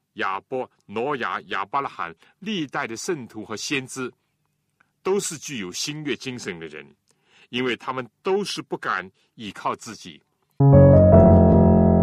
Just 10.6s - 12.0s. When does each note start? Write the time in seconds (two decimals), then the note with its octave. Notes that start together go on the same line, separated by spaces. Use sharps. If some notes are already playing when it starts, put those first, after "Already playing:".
Already playing: C#3
10.73 F#1 C#5
10.93 D#5
11.12 F1 E5
11.52 F1